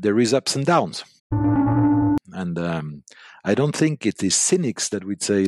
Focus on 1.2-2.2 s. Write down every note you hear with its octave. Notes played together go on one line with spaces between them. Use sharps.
A2 D4
D4
C#4
A#2 D4
A2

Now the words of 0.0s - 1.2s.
there is ups and downs,